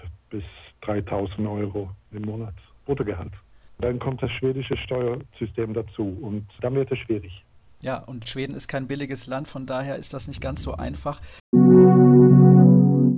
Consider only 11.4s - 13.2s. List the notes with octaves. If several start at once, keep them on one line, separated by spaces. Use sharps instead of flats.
C#3 F#3 B3 F#4
C#3 F#3 B3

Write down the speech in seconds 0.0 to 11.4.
bis 3000 Euro im Monat Bruttogehalt. Dann kommt das schwedische Steuersystem dazu und dann wird es schwierig. Ja, und Schweden ist kein billiges Land, von daher ist das nicht ganz so einfach,